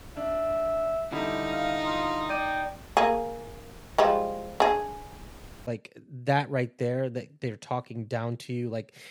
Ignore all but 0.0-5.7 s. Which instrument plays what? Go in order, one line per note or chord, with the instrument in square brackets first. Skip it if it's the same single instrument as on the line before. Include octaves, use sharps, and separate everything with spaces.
[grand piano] D4 [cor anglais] E5
[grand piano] D3 G3 E4 [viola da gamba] D#4
[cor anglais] F5
F4
[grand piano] D5 D6 D#7 [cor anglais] G5
[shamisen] A#3 G#4
F3 G3 G#3
D4 G#4